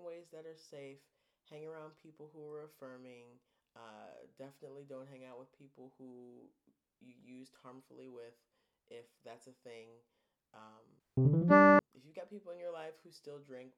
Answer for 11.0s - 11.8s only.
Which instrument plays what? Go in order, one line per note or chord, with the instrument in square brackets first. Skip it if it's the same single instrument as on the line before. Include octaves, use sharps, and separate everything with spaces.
[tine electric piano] C3
D3
E3
F3
[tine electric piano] G3 [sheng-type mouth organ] D4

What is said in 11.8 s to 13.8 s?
if you've got people in your life who still drink,